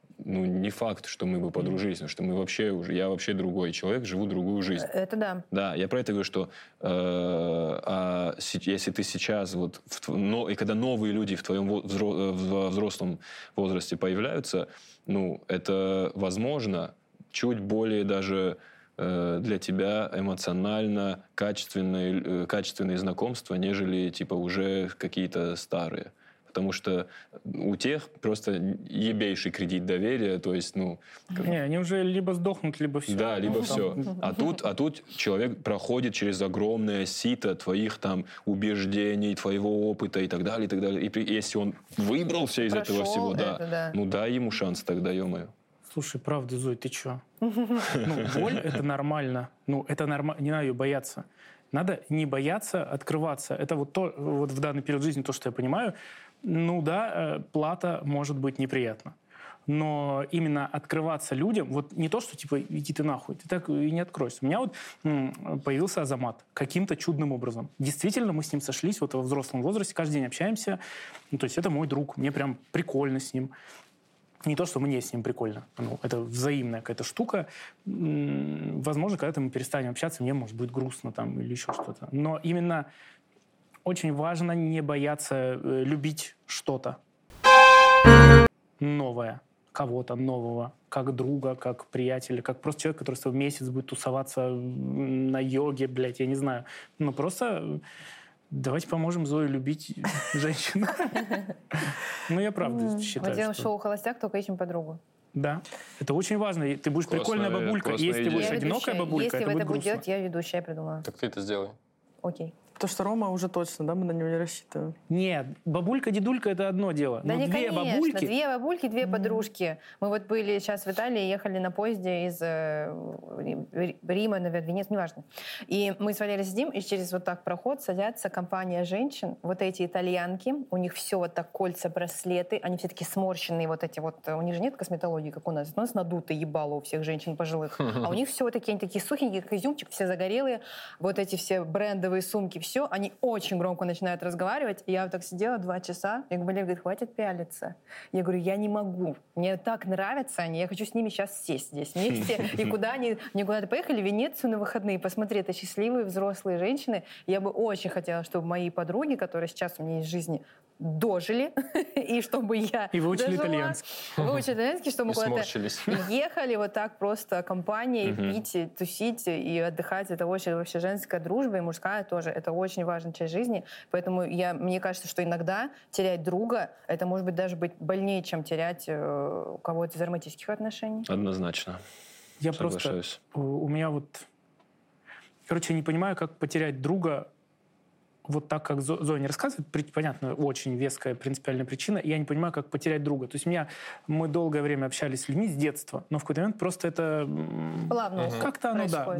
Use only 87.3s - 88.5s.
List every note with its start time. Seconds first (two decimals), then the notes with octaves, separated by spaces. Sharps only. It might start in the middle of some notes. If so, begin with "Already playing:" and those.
87.44 C5 G5 G#5
88.04 C#2 C#3 A#3 F#6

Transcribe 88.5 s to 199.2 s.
новое, кого-то нового, как друга, как приятеля, как просто человек, который с тобой месяц будет тусоваться на йоге, блядь, я не знаю. Ну, просто э, давайте поможем Зое любить женщину. Ну, я правда Мы считаю, делаем что... шоу «Холостяк», только ищем подругу. Да, это очень важно. И Ты будешь прикольная бабулька. Если ты будешь одинокая бабулька, Если это будет это делать, я ведущая, придумала. Так ты это сделай. Окей. Потому что Рома уже точно, да, мы на него не рассчитываем. Нет, бабулька, дедулька это одно дело. Да Но не, две конечно. бабульки. Две бабульки, две подружки. Мы вот были сейчас в Италии, ехали на поезде из э, Ри- Рима, наверное, Венеции, неважно. И мы с Валерией сидим, и через вот так проход садятся компания женщин, вот эти итальянки, у них все вот так кольца, браслеты, они все такие сморщенные, вот эти вот, у них же нет косметологии, как у нас, у нас надутые ебало у всех женщин пожилых, а у них все вот такие, они такие сухенькие, как изюмчик, все загорелые, вот эти все брендовые сумки, все, они очень громко начинают разговаривать. И я вот так сидела два часа, и Валерий говорит, хватит пялиться. Я говорю, я не могу. Мне так нравятся они, я хочу с ними сейчас сесть здесь вместе. И куда они, они куда-то поехали, в Венецию на выходные, посмотри, это счастливые взрослые женщины. Я бы очень хотела, чтобы мои подруги, которые сейчас у меня есть в жизни, дожили, и чтобы я И выучили дожила. итальянский. Выучили итальянский, чтобы И куда-то ехали вот так просто компанией, пить, тусить и отдыхать. Это очень вообще женская дружба и мужская тоже. Это очень важная часть жизни. Поэтому я, мне кажется, что иногда терять друга, это может быть даже быть больнее, чем терять э, у кого-то из романтических отношений. Однозначно. Я просто... Соглашаюсь. У у меня вот... Короче, я не понимаю, как потерять друга вот так, как Зо- Зоя не рассказывает, понятно, очень веская принципиальная причина, и я не понимаю, как потерять друга. То есть меня, мы долгое время общались с людьми с детства, но в какой-то момент просто это... Плавно Как-то оно, да, происходит.